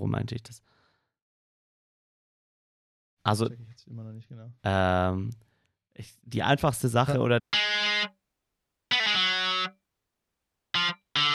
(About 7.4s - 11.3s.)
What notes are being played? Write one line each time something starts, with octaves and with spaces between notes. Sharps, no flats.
G#3
B3
A3
G#3
F#3
F3
D3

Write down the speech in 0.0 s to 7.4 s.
rum meinte ich das. Also, Check ich jetzt immer noch nicht genau. ähm, ich, die einfachste Sache Ja. oder